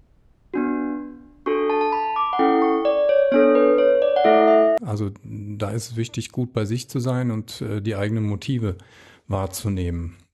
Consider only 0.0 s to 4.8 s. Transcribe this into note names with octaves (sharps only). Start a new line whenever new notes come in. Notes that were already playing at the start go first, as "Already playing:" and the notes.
B3 D4 F#4
D4 F#4 A4 C#6
A5
A5
B5
D6
F#5
C#4 E4 A4 G5
C#6
D5
C#5
B3 D4 A4 C#5
B4
C#5
D5
F#5
A3 E4 A4 E5
E5